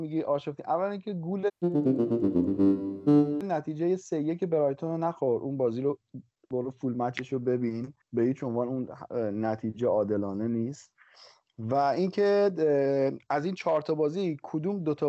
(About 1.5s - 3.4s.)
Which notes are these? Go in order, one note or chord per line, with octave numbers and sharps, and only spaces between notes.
F3
D3
C3
A#2
A#2
G2
F2
G2
G2
D3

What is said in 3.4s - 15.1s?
نتیجه سه یک برایتون رو نخور. اون بازی رو برو فول مچش رو ببین. به هیچ عنوان اون نتیجه عادلانه نیست. و اینکه از این چهار تا بازی کدوم دوتا